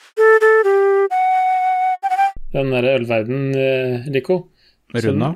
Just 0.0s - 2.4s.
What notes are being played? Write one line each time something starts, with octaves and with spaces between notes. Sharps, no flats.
A4
A4
G4
F#5
G5
F#5
G5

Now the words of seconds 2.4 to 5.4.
den der ølverden, uh, Lico. Rønna?